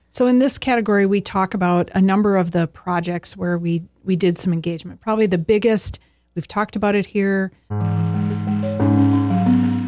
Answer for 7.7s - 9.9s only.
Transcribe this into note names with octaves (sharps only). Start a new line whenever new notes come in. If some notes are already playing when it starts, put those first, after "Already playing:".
Already playing: G#2
E3
E3
G#3
G#4
G#3
C#5
G#2 C#4
C#4
C#4
F#3
B3
B3